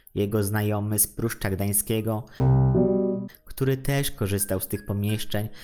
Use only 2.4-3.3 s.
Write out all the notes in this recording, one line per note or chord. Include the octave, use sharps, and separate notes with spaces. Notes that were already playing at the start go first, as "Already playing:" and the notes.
Already playing: C2
B2 G3